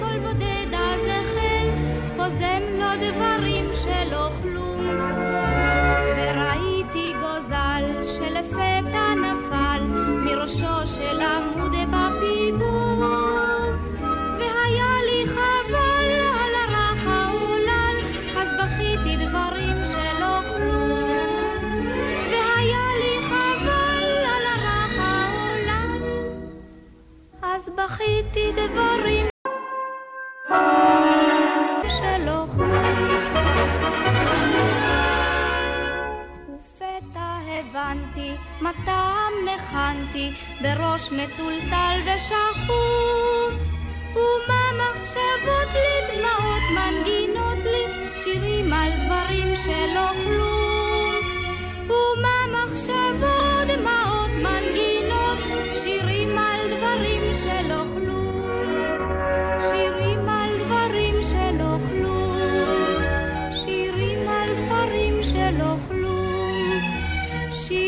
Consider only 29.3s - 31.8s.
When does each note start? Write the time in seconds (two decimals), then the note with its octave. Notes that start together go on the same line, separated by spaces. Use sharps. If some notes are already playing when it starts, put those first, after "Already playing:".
29.45 C5
30.50 D4 D#4 F#4 A#4 E5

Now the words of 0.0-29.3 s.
כל בודד הזכר, פוזם לו דברים שלא כלום. וראיתי גוזל שלפתע נפל מראשו של עמוד דברים